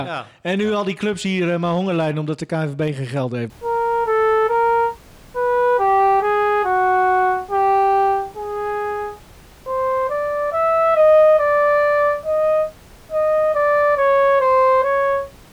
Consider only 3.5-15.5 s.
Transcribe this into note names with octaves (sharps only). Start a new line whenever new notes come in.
A#4
A4
A#4
B4
G4
G#4
F#4
G4
G#4
C5
D5
E5
D#5
D5
D#5
D#5
D5
C#5
C5
C#5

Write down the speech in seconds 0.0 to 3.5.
Ja. En nu al die clubs hier maar hongerlijden omdat de KNVB geen geld heeft.